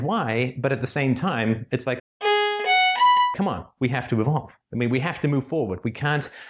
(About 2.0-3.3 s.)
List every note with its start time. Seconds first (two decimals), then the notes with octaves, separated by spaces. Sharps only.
2.21 G#4
2.66 F#5
2.97 B5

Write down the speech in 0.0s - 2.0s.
why, but at the same time, it's like,